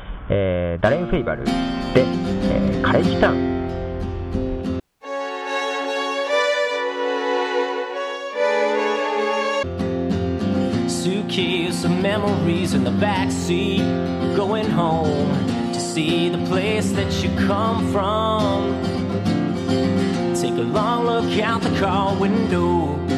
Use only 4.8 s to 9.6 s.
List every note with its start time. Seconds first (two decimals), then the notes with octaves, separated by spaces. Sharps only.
5.04 C#4 F#4 A4 C#5
5.46 C#5
5.87 C#5
6.28 B4 D5
6.70 C#4 F#4 A4 B4
7.94 C#5
8.35 A3 D4 G#4 B4 D5
8.77 C#5
9.19 C#5